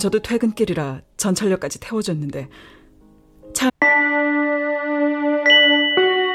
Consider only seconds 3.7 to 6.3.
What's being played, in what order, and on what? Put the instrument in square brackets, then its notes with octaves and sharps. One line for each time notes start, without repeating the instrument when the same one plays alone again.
[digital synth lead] D4 [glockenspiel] B6
[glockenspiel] B6 F#7
[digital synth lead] F#4